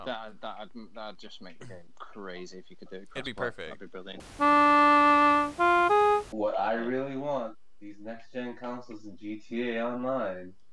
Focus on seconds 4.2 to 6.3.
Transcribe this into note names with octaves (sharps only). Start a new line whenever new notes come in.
D4
F4
G#4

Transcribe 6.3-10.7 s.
What I really want these next gen consoles in GTA Online